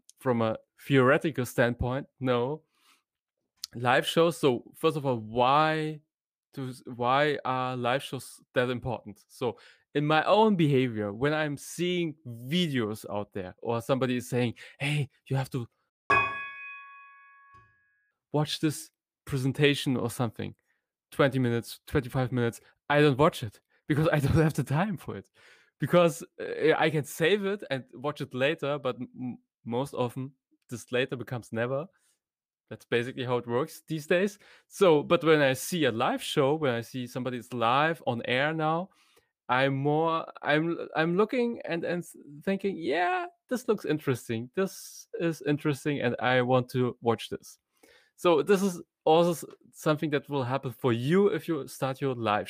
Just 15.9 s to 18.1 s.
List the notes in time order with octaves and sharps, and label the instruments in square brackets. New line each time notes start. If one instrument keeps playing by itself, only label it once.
[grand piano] C#6 G#6 D#7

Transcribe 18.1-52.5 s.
watch this presentation or something 20 minutes 25 minutes i don't watch it because i don't have the time for it because uh, i can save it and watch it later but most often this later becomes never that's basically how it works these days so but when i see a live show when i see somebody's live on air now i'm more i'm i'm looking and and thinking yeah this looks interesting this is interesting and i want to watch this so this is also something that will happen for you if you start your live